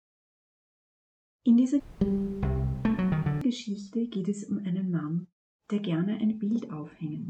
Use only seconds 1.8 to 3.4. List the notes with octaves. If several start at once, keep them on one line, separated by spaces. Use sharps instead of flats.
G3
C2 C3
A3
F#3
D#3
D3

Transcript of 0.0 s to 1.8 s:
In dieser